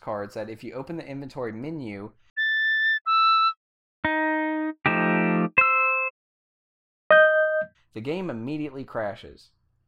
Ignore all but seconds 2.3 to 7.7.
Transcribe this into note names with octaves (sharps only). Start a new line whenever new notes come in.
A6
E6
D#4
F3 A3 D#4 G4
C5 E6
D#5 G6